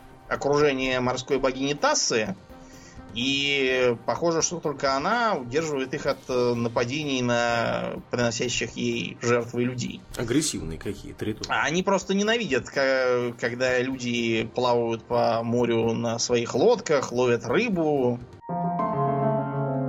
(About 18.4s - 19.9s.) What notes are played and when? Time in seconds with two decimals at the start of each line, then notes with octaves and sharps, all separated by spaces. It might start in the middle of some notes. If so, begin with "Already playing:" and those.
Already playing: A#5
18.49 F3
18.64 F3
18.79 A3 C6
18.93 C#3
19.07 A3
19.22 A3
19.37 C#4
19.52 C#3
19.68 C4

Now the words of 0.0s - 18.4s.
окружение морской богини Тассы, и похоже, что только она удерживает их от э, нападений на приносящих ей жертвы людей. Агрессивные какие тритоны. Они просто ненавидят, когда люди плавают по морю на своих лодках, ловят рыбу,